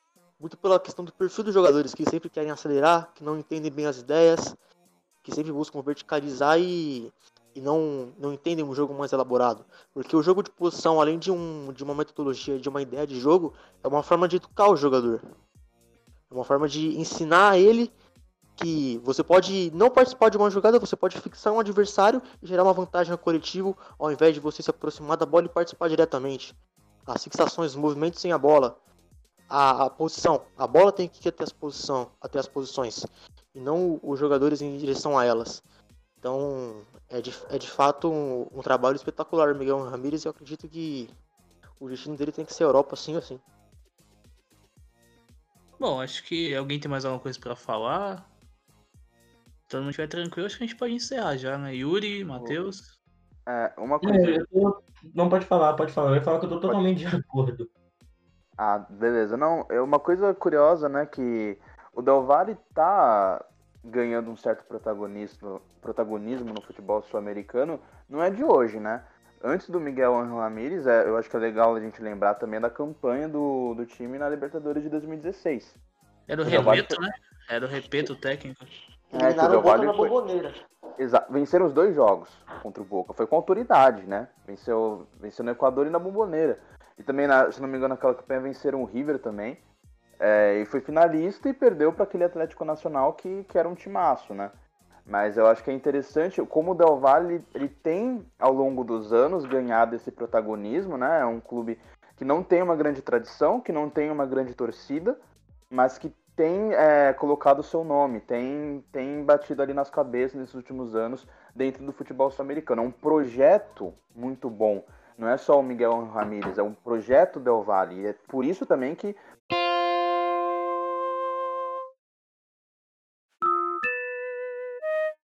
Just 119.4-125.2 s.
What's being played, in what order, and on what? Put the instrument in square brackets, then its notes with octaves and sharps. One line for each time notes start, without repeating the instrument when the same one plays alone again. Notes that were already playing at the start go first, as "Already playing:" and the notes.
[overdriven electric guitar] F4 [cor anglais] C5
[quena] F4 [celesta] D#6 E6
[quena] B4 [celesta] A6 E7
[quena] D#5